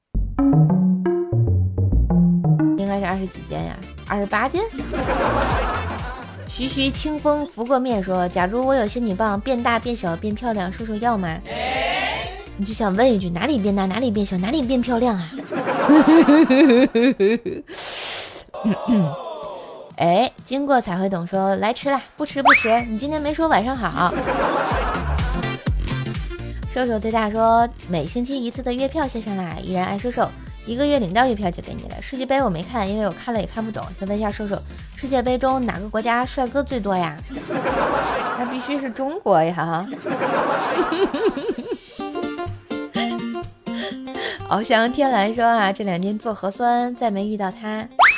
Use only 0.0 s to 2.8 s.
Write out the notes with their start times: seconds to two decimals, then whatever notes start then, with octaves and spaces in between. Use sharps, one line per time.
0.15 F#1
0.39 C#4
0.53 D#3
0.70 F#3
1.06 F4
1.32 A#2
1.47 F#2
1.78 G2
1.92 A#1
2.10 F3
2.44 D#3
2.59 D#4